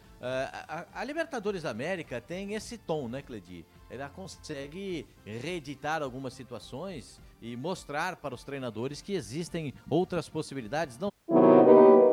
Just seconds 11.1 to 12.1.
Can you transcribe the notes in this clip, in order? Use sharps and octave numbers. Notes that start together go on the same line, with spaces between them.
C3 D#3 F#3 B3 E4
A#3 D#4 G4 B4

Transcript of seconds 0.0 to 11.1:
Uh, a, a, Libertadores da América tem esse tom, né, Cledi? ela consegue reeditar algumas situações e mostrar para os treinadores que existem outras possibilidades, não